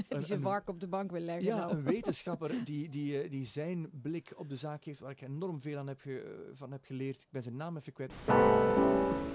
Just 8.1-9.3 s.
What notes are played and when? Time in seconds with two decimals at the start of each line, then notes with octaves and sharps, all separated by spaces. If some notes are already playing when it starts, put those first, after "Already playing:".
8.28 C2 G#2 C3 A3 B3 A4
8.77 G3 G#3 C#4 E4 G4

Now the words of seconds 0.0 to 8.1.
Die zijn vark op de bank wil leggen. ja, nou. een wetenschapper die, die, eh, die zijn blik op de zaak heeft, waar ik enorm veel aan heb ge- eh, van heb geleerd. Ik ben zijn naam even kwijt,